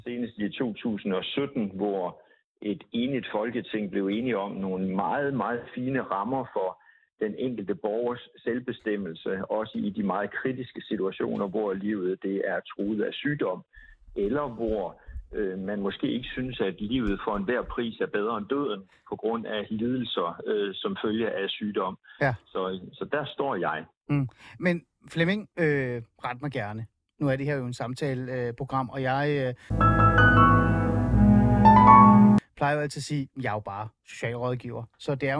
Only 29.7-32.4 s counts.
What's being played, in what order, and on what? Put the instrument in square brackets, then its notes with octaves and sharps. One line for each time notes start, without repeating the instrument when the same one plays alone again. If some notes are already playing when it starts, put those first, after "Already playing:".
Already playing: [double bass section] A1 G#2 E3 B3
[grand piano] E6 G#6
E6 G#6
D#6 F#6
C#6 E6
[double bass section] B1 A2 G#3 B3
[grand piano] A5
B5
A5 C#6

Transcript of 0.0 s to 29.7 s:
senest i 2017, hvor et enigt folketing blev enige om nogle meget, meget fine rammer for den enkelte borgers selvbestemmelse, også i de meget kritiske situationer, hvor livet det er truet af sygdom, eller hvor øh, man måske ikke synes, at livet for enhver pris er bedre end døden på grund af lidelser øh, som følge af sygdom. Ja. Så, så der står jeg. Men Flemming, øh, ret mig gerne. Nu er det her jo en samtaleprogram, øh, program, og jeg øh,